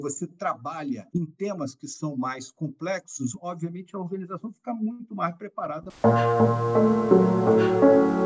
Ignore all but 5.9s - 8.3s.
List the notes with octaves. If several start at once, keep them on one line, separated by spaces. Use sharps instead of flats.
A#2
A#2
A3
F#3
A2
C#4